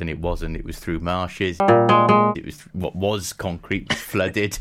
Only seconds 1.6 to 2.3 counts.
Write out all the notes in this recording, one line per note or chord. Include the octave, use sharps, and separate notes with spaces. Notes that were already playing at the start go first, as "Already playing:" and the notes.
Already playing: G3
A#2
G#3
G#3